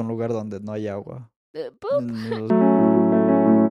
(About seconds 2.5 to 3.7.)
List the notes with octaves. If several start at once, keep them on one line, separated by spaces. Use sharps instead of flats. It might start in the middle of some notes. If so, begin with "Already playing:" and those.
Already playing: F#3 A3
C#4
A2
F#3
A3
C#4
A2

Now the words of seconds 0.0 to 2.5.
un lugar donde no hay agua. eh, ¡pup! No